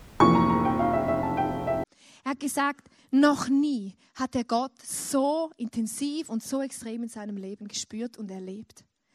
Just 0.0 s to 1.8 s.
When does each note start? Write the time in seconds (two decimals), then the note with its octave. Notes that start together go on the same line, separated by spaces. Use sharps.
0.20 F1 F2 E3 A#3 C#6
0.35 A#5
0.50 A#5
0.65 G5
0.79 F5
0.93 E5
1.08 E5
1.23 A5
1.37 G5
1.67 E5